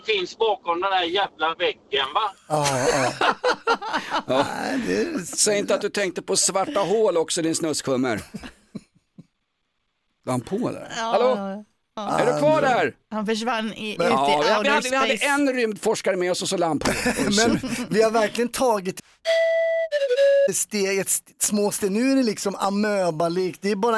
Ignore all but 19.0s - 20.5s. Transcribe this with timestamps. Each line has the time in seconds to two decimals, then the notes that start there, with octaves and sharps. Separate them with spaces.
19.26 E5
19.92 D5
20.00 C#5
20.08 B4
20.16 C#5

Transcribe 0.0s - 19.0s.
finns bakom den där jävla väggen va? Ja. Säg inte att du tänkte på svarta hål också din snuskhummer. Var han på där? Hallå? Ja. Är du kvar där? Han försvann i, ut i Ja, vi, outer hade, vi hade en rymdforskare med oss och så la han på. Men vi har verkligen tagit